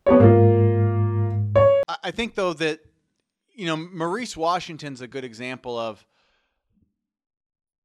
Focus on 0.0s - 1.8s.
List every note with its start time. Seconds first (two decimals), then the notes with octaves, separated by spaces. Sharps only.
0.06 B3 G4 C#5
0.20 G#2 A#3 F4
1.56 C#5